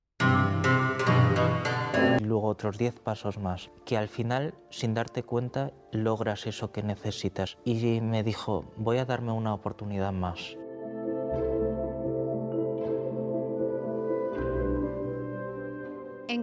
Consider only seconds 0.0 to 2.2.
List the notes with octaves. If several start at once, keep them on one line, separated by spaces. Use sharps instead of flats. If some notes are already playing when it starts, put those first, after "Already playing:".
G2 C3 E3 G3
C3
C3
G2 B2 E3 G3
B2
D3
B2 E3 A3 C4 G4 D5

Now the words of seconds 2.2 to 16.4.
luego otros diez pasos más, que al final, sin darte cuenta, logras eso que necesitas. Y me dijo, voy a darme una oportunidad más. En